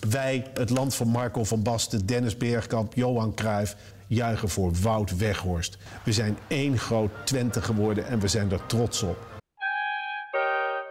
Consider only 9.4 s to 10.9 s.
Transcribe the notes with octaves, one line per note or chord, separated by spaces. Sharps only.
G5 G#5
G4 A#4 C#5 D#5 G5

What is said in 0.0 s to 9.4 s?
Wij, het land van Marco van Basten, Dennis Bergkamp, Johan Cruijff, juichen voor Wout Weghorst. We zijn één groot Twente geworden en we zijn er trots op.